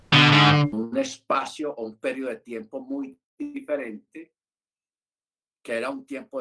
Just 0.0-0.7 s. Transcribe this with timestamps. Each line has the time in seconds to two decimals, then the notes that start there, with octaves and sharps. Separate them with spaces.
0.13 B2 D3
0.33 G#2